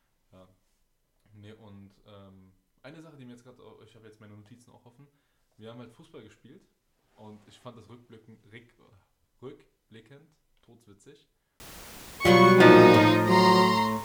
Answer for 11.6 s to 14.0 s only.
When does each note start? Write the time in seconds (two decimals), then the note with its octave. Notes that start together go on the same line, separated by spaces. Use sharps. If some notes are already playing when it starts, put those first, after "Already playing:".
12.25 B2 F#3 G3 F4 C#6
12.60 A#2 F3 D#4
12.94 A2
13.28 F#3 A#5 C6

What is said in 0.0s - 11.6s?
Ja. Nee, und ähm, eine Sache, die mir jetzt gerade, ich habe jetzt meine Notizen auch offen. Wir haben halt Fußball gespielt und ich fand das rückblickend, rück, rückblickend todswitzig.